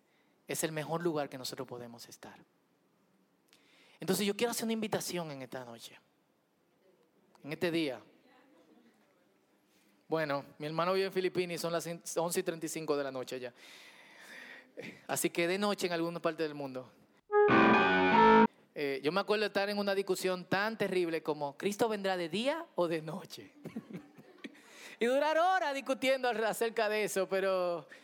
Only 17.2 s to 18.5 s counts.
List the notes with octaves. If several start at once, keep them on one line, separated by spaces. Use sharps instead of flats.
G#4
C2 A2 G4
F#2 G#5
A3 A4 A#5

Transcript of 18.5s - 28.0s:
Eh, yo me acuerdo de estar en una discusión tan terrible como, ¿Cristo vendrá de día o de noche? y durar horas discutiendo acerca de eso, pero